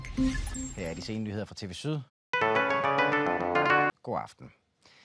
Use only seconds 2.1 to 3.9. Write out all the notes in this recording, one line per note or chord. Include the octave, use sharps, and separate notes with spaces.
B4
A2 A4
C#4 B4
C#3 C#5
C#3 D5
D3 B4
D4 A4
F2
F2
D3 F4
F4
D3 F#4